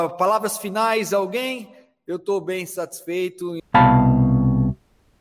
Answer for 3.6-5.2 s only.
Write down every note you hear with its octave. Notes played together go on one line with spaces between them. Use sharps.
C2 B2 F5 A5 B5